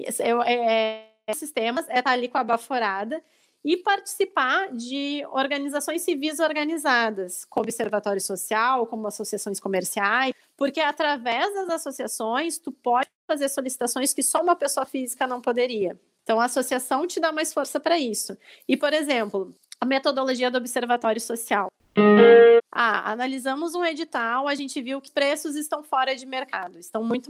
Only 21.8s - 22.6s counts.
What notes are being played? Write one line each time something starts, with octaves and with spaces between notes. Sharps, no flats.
G#3
A#3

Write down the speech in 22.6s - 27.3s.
Ah, analisamos um edital, a gente viu que preços estão fora de mercado, estão muito